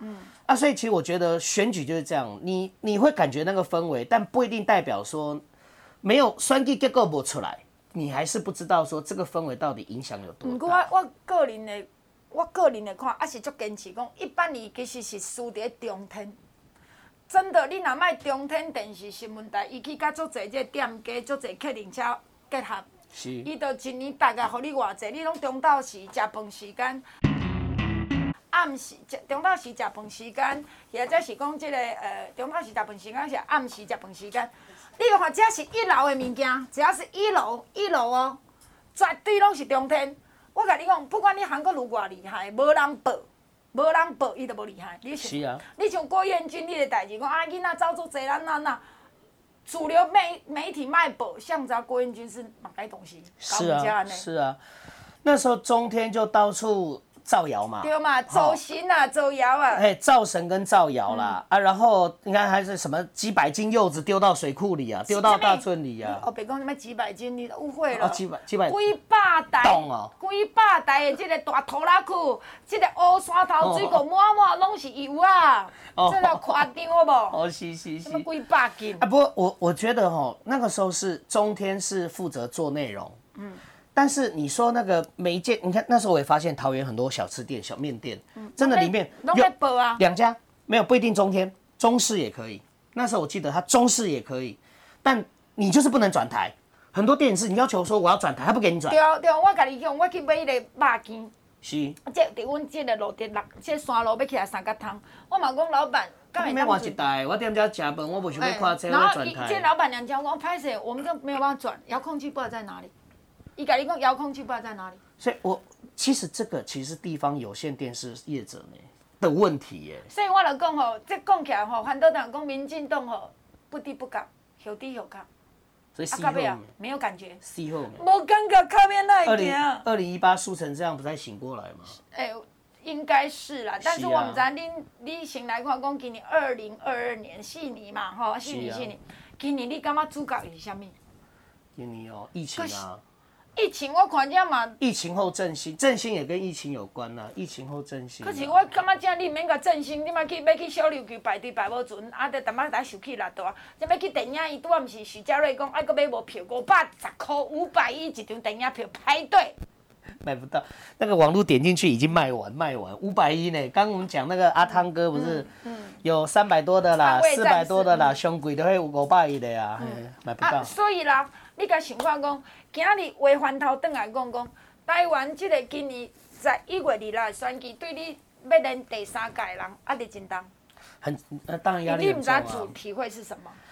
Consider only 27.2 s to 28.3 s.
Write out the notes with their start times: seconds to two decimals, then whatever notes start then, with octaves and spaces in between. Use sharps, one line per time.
27.24 D3 G#3 C4 C#4
27.40 B1 F2 F#3
27.78 C#2 G#2 E3
28.11 G#1 E2 C#4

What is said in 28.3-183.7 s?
暗时食中昼时食饭时间，或者是讲即个呃中昼时食饭时间，是暗时食饭时间。你看，只要是一楼的物件，只要是一楼一楼哦，绝对拢是中天。我甲你讲，不管你韩国如偌厉害，无人报。无人报，伊就无厉害。你像，是啊、你像郭彦均，你的代志讲啊，囡仔走做济人哪哪，主流媒媒体卖报，像咱郭彦军是哪个东西？是啊，是啊，那时候中天就到处。造谣嘛，对嘛，造神啊，造谣啊，哎，造神跟造谣啦，啊，然后你看还是什么几百斤柚子丢到水库里啊，丢到大村里啊，哦，别讲什么几百斤，你误会了，几百几百，几百台，懂哦，几百台的这个大拖拉库，这个乌山头水果满满拢是油啊，这个夸张好不？哦，是是是，几百斤？啊，不过我我觉得哈，那个时候是中天是负责做内容，嗯。但是你说那个每一件，你看那时候我也发现桃园很多小吃店、小面店，真的里面有两家，没有不一定中天，中式也可以。那时候我记得他中式也可以，但你就是不能转台。很多电视你要求说我要转台，他不给你转。对对，我跟你讲，我去买一个肉羹，是。这在阮这个路点，这山路要起来三角汤，我嘛讲老板，干嘛换一台？我踮这吃饭，我不想要看车，我转台。这老板娘讲，我拍摄，我们都没有办法转，遥控器不知道在哪里。伊甲你讲遥控器不知道在哪里，所以我其实这个其实地方有线电视业者呢的问题耶。所以我来讲吼，这讲起来吼，很多人讲民进党吼不低不高，有低有高。所以四后面没有感觉，四后面没感觉靠边那一点。二零一八输成这样，不再醒过来吗？哎、应该是啦，但是我们咱你你先来看，讲今年二零二二年四年嘛，吼四年四年，今年你感觉主角是啥物？今年哦，疫情啊。疫情我看见嘛，疫情后振兴，振兴也跟疫情有关呐、啊。疫情后振兴，可是我感觉这样你免个振兴，你嘛去要去小琉球排队排无准，啊，得淡薄仔受气力大。这要去电影院，拄啊，毋是徐佳瑞讲，爱搁买无票，五百十块，五百一一张电影票排队，买不到。那个网络点进去已经卖完，卖完五百一呢。刚我们讲那个阿汤哥不是，嗯，有三百多的啦，四百多的啦，上贵的会五百一的呀，买不到。啊、所以啦。你甲想看讲，今日话翻头转来讲讲，台湾即个今年十一月二日选举，对你要连第三届人，压力真重。很，呃，当然压力很重啊。你唔知主题会是什么？